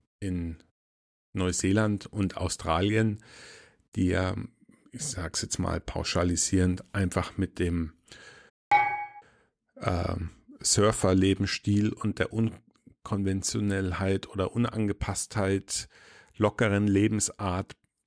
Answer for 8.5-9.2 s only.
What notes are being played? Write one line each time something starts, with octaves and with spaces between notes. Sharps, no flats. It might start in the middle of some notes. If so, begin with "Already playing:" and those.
G#5